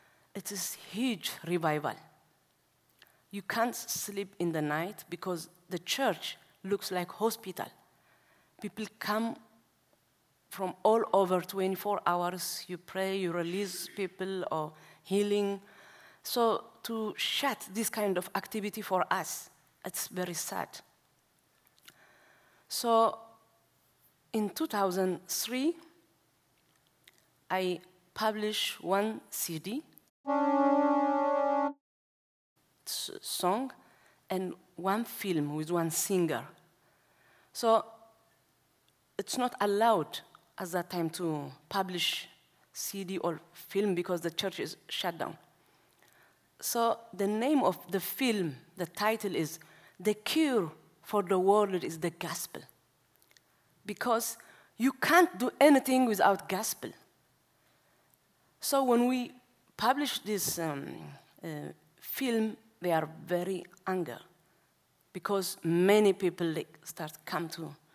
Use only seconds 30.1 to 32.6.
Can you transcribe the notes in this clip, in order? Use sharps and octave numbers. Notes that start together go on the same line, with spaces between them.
C#4 D4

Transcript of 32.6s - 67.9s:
song and one film with one singer. So it's not allowed at that time to publish CD or film because the church is shut down. So the name of the film, the title is The Cure for the World is the Gospel. Because you can't do anything without gospel. So when we publish this um, uh, film, they are very angry because many people they start come to